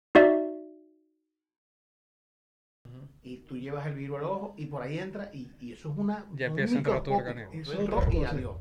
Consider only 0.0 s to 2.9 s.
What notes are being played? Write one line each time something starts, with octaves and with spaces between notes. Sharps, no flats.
D#4 F#4 D5 E5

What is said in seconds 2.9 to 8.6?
Y tú llevas el virus al ojo, y por ahí entra, y, y eso es una... Ya un empieza a entrar a tu organismo. Es otra cosa, adiós.